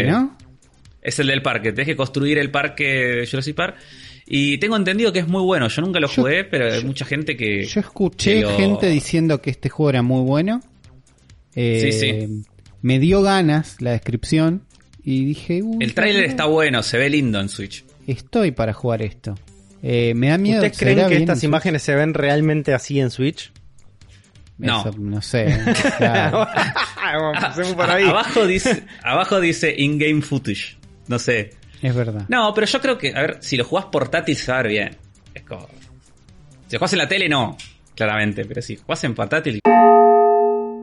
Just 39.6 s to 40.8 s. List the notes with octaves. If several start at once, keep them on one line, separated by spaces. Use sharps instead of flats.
A#3 G#4 A5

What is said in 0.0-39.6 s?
¿no? Es el del parque. Tienes que construir el parque de Jurassic Park. Y tengo entendido que es muy bueno. Yo nunca lo Yo- jugué, pero hay mucha gente que. Yo escuché que lo- gente diciendo que este juego era muy bueno. Eh, Sí, sí. Me dio ganas la descripción y dije, "Uy, El tráiler está bueno, se ve lindo en Switch. Estoy para jugar esto. Eh, me da miedo. ¿Ustedes ¿será creen que estas Switch? imágenes se ven realmente así en Switch? No. Eso, no sé. claro. Empecemos por ahí. Abajo dice, abajo dice in-game footage. No sé. Es verdad. No, pero yo creo que, a ver, si lo jugás portátil se va a ver bien. Es como. Si lo jugás en la tele, no, claramente. Pero si jugás en portátil,